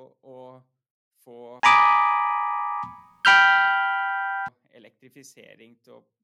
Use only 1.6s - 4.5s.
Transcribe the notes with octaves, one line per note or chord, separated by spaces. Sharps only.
G#5 A#5 B5 D6 D#6
G5 B5 F6 G6